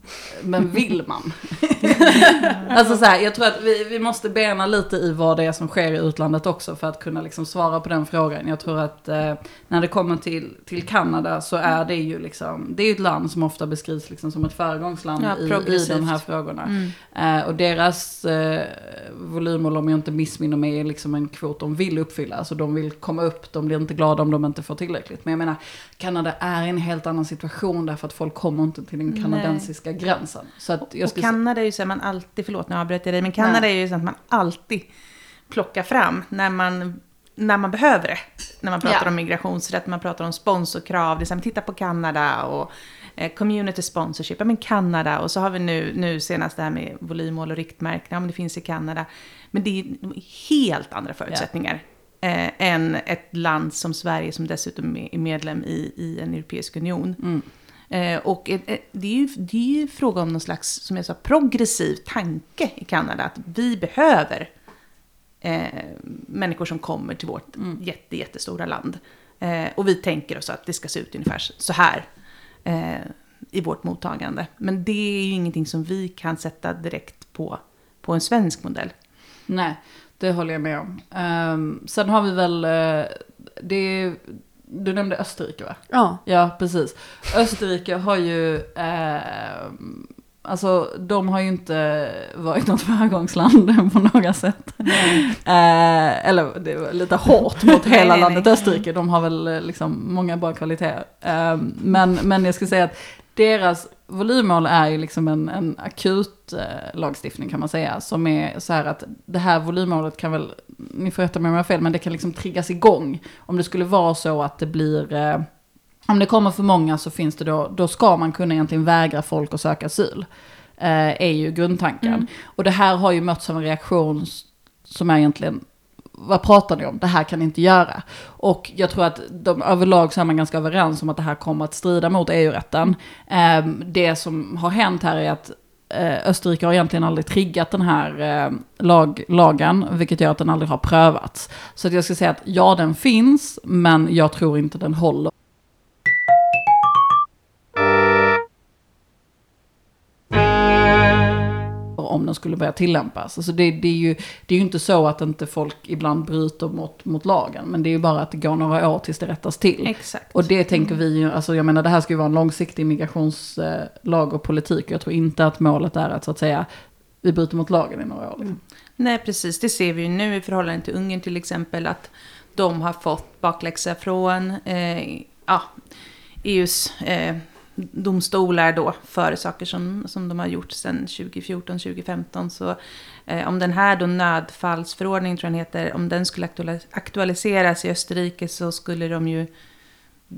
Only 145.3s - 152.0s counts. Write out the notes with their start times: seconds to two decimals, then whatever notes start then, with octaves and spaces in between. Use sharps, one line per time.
146.06 B6
146.28 F5
146.53 E7
146.67 G#5
146.83 D6
146.95 C#6
147.10 D6
147.77 G2 A#4 E5 A5 D6
150.33 G#1 G#3